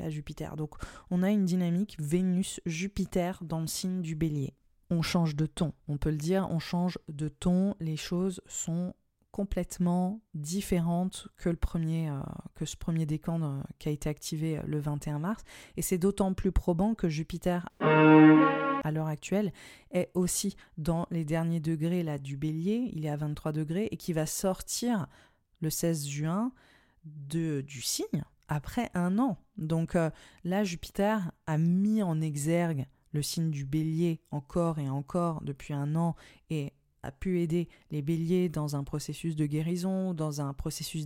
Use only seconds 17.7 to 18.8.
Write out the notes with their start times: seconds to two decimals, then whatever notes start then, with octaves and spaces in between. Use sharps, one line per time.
17.81 D#3
18.38 C#4